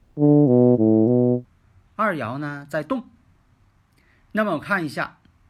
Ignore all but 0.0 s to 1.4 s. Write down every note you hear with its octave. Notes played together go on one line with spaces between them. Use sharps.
D3
B2
A2
B2